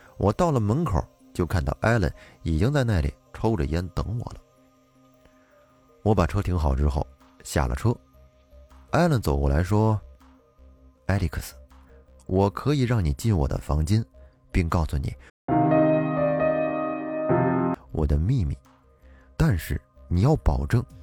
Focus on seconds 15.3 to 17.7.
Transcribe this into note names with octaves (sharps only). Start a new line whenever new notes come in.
C3 D#3 F5
D#5
D5
D#5
C3 F3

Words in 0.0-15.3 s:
我到了门口就看到艾伦已经在那里抽着烟等我了。我把车停好之后，下了车。艾伦走过来说：“艾利克斯，我可以让你进我的房间，并告诉你